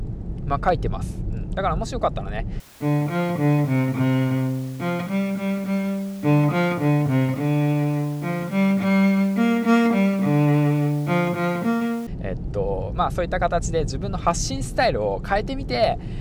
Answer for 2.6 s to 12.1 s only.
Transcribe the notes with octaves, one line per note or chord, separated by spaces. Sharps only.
D3
F3
D3
C3
C3
F3
G3
G3
G3
D3
F3
D3
C3
D3
F3
G3
G3
A#3
A#3
G3
D3
F3
F3
A#3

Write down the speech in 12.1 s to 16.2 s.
え、っと、まあそういった形で自分の発信スタイルを変えてみて、